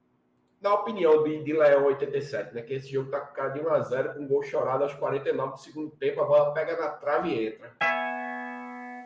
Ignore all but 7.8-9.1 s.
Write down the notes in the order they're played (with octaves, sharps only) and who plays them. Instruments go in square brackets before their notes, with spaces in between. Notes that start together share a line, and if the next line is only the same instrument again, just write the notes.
[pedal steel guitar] B3 C#5 E5 G#5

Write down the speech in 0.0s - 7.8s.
na opinião de, de Leão 87, né? Que esse jogo tá com cara de 1x0 com um gol chorado aos 49 do segundo tempo, a bola pega na trave e entra.